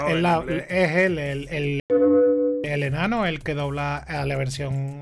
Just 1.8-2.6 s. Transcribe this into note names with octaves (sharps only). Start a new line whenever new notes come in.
D4 B4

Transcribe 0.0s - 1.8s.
no, es la- es él, el, el-